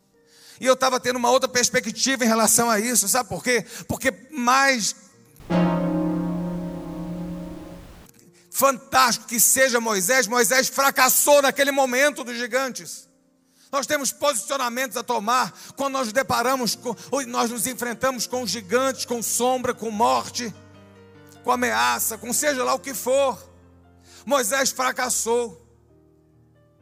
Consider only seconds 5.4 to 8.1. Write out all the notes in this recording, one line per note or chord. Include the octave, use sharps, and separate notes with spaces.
E3 F3 C#4 D#4